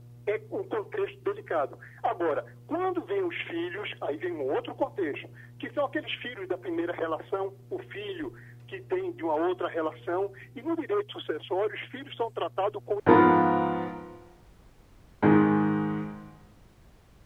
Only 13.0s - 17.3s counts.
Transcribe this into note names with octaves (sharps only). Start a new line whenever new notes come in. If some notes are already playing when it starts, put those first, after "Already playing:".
G#2 F3 B3 F4 A#4
G#2 D#3 G#3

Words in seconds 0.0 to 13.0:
é um contexto delicado. Agora, quando vem os filhos, aí vem um outro contexto, que são aqueles filhos da primeira relação, o filho que tem de uma outra relação, e no direito sucessório, os filhos são tratados com